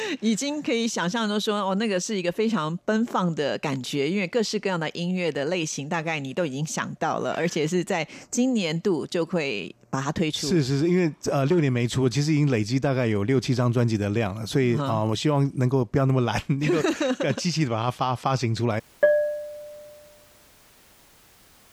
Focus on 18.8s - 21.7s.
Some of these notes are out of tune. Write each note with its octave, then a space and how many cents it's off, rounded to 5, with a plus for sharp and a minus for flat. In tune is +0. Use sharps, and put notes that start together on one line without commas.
D5 +20